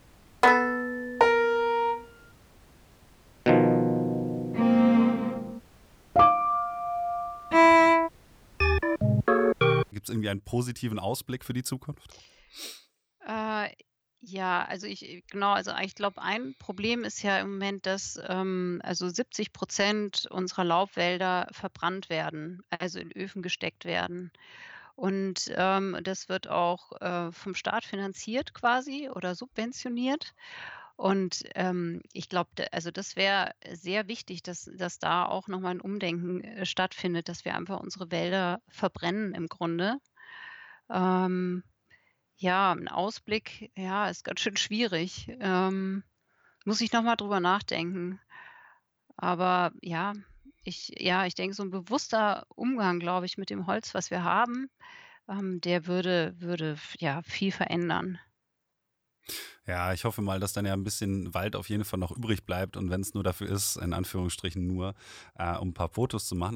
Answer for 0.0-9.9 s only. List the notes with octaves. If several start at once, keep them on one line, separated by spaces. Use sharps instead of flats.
B3 A4
A#4
B2 D#3 F3
G#3 A#3 C4
F5 D6
E4
D#2 G4 G#5 A6
E4 D5
A2 C3 G#3
A#3 F#4 G#4 A4 C#5
B2 D#3 G4 A#4 G5 C#6